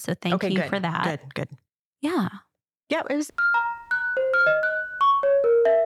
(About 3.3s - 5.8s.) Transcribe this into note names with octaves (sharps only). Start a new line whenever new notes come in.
F6
A#5
F#6
C5
F6
D#5
F#6
C#6
C#5
A#4
E5